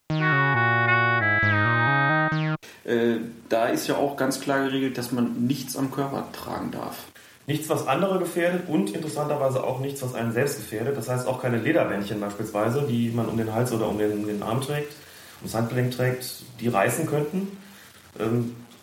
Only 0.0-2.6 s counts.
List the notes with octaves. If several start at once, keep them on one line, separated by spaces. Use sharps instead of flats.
D#3
F#4
C#3
A#2 F#4
F#4
G#2 E4
G#2
D#4
A#2
C#3
D#3
D#3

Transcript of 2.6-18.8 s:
äh, da ist ja auch ganz klar geregelt, dass man nichts am Körper tragen darf. Nichts, was andere gefährdet und interessanterweise auch nichts, was einen selbst gefährdet. Das heißt auch keine Lederbändchen beispielsweise, die man um den Hals oder um den, um den Arm trägt, ums Handgelenk trägt, die reißen könnten. Ähm,